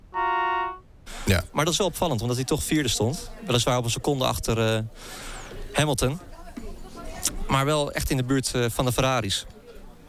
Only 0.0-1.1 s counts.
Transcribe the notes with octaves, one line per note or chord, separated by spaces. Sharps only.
F4 F#4 A#5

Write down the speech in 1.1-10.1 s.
Ja. Maar dat is wel opvallend, omdat hij toch vierde stond. Weliswaar op een seconde achter Hamilton. Maar wel echt in de buurt van de Ferraris.